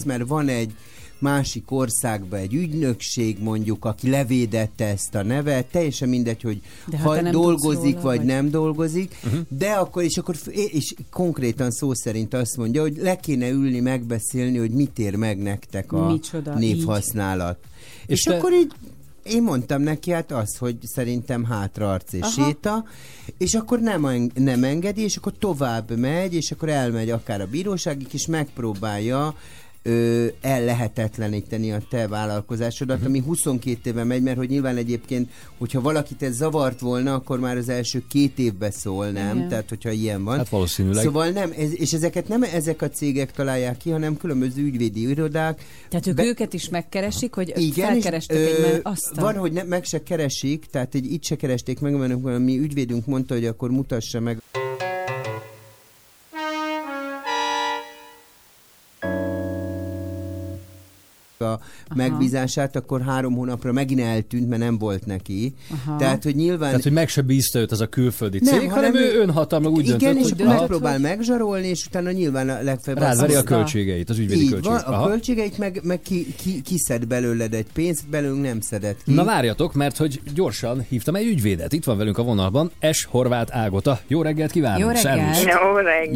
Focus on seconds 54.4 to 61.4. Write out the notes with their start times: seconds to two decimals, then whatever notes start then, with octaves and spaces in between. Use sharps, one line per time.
54.55 C3
54.80 F#3
55.08 C3
55.24 A2
56.34 D#4
56.85 C#4
57.24 D4 A#4 G#5 A5 B5
59.02 F#2 D4 E4 C#5 E5 G#6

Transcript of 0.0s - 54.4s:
mert van egy másik országban egy ügynökség mondjuk, aki levédette ezt a nevet, teljesen mindegy, hogy De hát ha dolgozik róla, vagy vagy- nem dolgozik, uh-huh. de akkor és akkor és konkrétan szó szerint azt mondja, hogy le kéne ülni, megbeszélni, hogy mit ér meg nektek a Micsoda, névhasználat. És, És és te- akkor így én mondtam neki hát az, hogy szerintem hátraarc és Aha. séta, és akkor nem, en- nem engedi, és akkor tovább megy, és akkor elmegy akár a bíróságig, és megpróbálja ö, ellehetetleníteni a te vállalkozásodat, uh-huh. ami 22 éve megy, mert hogy nyilván egyébként, hogyha valakit ez zavart volna, akkor már az első két évbe szól, nem? Igen. Tehát, hogyha ilyen van. Hát valószínűleg. Szóval nem, ez, és ezeket nem ezek a cégek találják ki, hanem különböző ügyvédi irodák. Tehát ők Be- őket is megkeresik, hogy igen, és, felkerestek egy ö, azt a... Van, hogy ne, meg se keresik, tehát egy itt se keresték meg, mert amikor a mi ügyvédünk mondta, hogy akkor mutassa meg